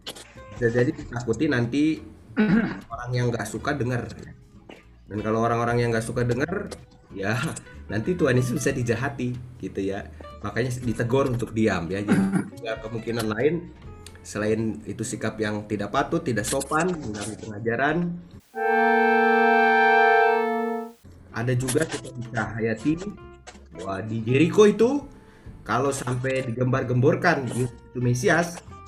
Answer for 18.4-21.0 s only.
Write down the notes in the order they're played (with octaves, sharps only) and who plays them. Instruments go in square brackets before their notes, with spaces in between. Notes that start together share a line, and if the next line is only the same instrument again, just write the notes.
[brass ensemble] A#3 A4 [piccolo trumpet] G5